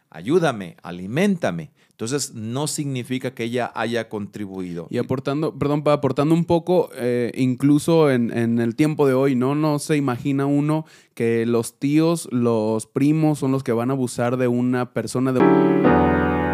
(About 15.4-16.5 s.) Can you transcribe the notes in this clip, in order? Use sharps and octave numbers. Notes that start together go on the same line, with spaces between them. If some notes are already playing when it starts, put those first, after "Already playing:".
Already playing: D3 F#3 C#4 E4 G4
E2 D3 F#3 B3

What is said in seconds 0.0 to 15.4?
Ayúdame, aliméntame. Entonces no significa que ella haya contribuido. Y aportando, perdón, aportando un poco, eh, incluso en, el tiempo de hoy, ¿no? No se imagina uno que los tíos, los primos son los que van a abusar de una persona, de